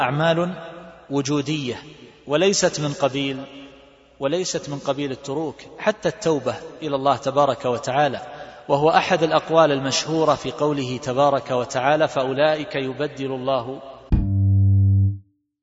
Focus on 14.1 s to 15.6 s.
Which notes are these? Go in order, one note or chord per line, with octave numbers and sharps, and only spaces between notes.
G2